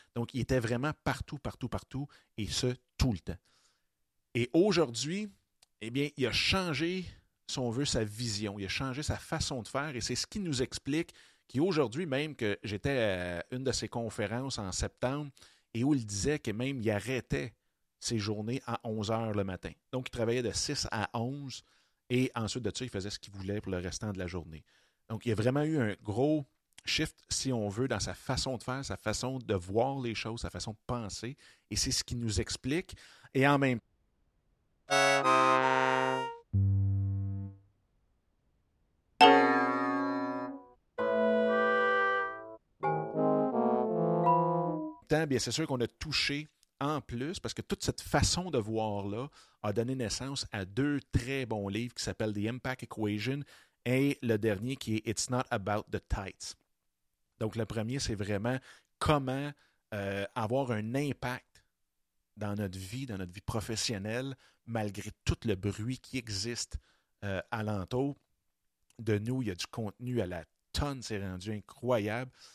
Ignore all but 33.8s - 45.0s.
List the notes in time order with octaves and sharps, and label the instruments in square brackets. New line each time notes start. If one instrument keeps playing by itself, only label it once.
[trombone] C#3 [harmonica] C#5 E5 F#5
[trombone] C3 [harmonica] E4 C5 D#6
[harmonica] A#4
[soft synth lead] G2
[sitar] B2 [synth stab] C4 C#4 [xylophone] G#4 A#4 A5 [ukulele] F#5
[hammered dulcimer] A2 E4 C6 [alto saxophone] B4
[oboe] G4
[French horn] A2 [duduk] D#3 [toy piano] G4 C5 G#5
[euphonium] D#3 [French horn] G#3 [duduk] C4
[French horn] B2 [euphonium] A3 [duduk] A#3
[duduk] E3 [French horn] F3
[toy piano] F5 B5
[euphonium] D#4